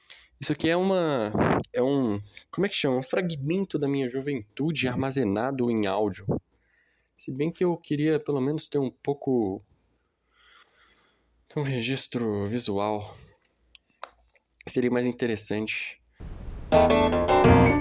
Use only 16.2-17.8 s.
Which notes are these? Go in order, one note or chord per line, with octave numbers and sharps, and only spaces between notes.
E2 D#3 A3 B3
A3 D4
F2
F#2 C4 D4
B1 F2 A#3
D4 C#7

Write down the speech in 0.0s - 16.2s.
Isso aqui é uma. É um. Como é que chama? Um fragmento da minha juventude armazenado em áudio. Se bem que eu queria pelo menos ter um pouco um registro visual seria mais interessante,